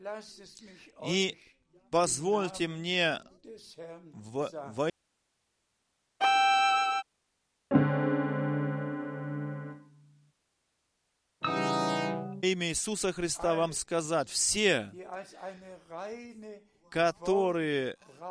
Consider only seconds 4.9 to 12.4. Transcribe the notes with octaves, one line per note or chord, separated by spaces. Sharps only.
G5 E6
D3 G#3 C4 C#4
C#3 E3 G3 D#4 F#5 D#6 E6